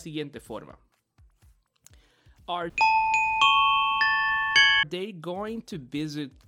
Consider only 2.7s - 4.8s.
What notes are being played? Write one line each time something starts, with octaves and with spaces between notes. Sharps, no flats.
A5 D#7
D#7
C#6 D#7 E7 G7
A6
G#6 C#7 F#7 G7